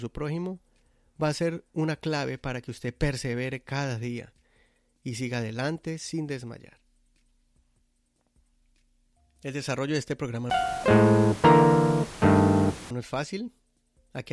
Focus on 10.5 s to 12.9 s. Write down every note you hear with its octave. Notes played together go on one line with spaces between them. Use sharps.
F5 F#5
A2 G#3 C5
D3 E3 A#3 A#4 A#5
G2 D#3 A3